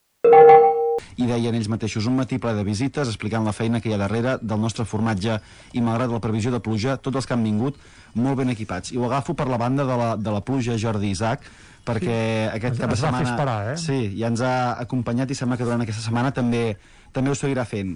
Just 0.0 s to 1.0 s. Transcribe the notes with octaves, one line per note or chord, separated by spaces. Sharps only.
A#4
G5
A#4
G5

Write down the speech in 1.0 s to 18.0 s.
i deien ells mateixos un matí ple de visites explicant la feina que hi ha darrere del nostre formatge i malgrat la previsió de pluja, tots els que han vingut molt ben equipats. I ho agafo per la banda de la, de la pluja Jordi Isaac perquè Sí. aquest Es- cap de setmana esperar, eh? sí, ja ens ha acompanyat i sembla que durant aquesta setmana també també ho seguirà fent.